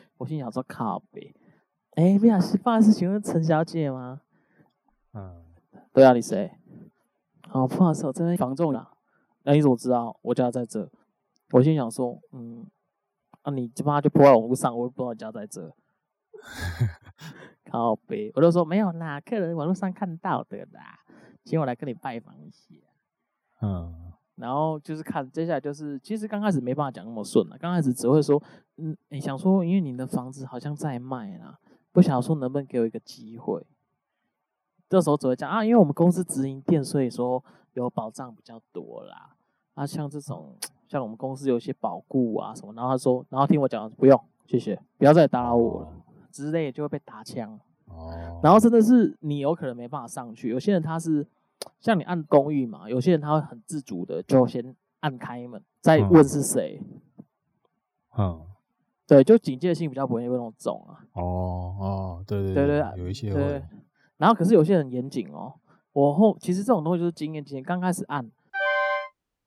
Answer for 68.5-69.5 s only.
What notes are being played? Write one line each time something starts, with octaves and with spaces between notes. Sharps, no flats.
D5 G5 C6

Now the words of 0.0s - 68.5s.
我心想说：“靠北，哎，不好意思，不好意思，请问陈小姐吗？”嗯，对啊，你谁？哦，不好意思，我这边房仲了。那你怎么知道我家在这？我心想说，嗯，啊，你这妈就泼在网路上，我也不知道你家在这，靠北，我就说没有啦，客人网络上看到的啦，请我来跟你拜访一下，嗯，然后就是看接下来就是，其实刚开始没办法讲那么顺了，刚开始只会说，嗯，你想说，因为你的房子好像在卖啦，不想说能不能给我一个机会，这时候只会讲啊，因为我们公司直营店，所以说有保障比较多啦，啊，像这种。像我们公司有一些保固啊什么，然后他说，然后听我讲，不用，谢谢，不要再打扰我了，之类就会被打枪。哦。然后真的是你有可能没办法上去，有些人他是像你按公寓嘛，有些人他会很自主的就先按开门，再问是谁。嗯。对，就警戒性比较不会那么重啊。哦哦，对对对对，有一些会。然后可是有些人严谨哦，我后其实这种东西就是经验经验，刚开始按，